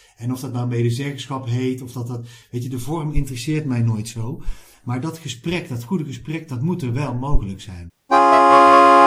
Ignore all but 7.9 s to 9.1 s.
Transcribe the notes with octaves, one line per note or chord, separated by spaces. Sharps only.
C#4 F4 G#4 G5
E5
C#5
C#5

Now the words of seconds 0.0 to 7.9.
En of dat nou medezeggenschap heet, of dat dat, weet je, de vorm interesseert mij nooit zo. Maar dat gesprek, dat goede gesprek, dat moet er wel mogelijk zijn.